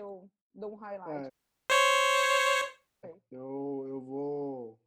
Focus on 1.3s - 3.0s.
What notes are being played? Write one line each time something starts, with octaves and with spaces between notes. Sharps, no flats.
C5 C#5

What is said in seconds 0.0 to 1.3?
eu dou um highlight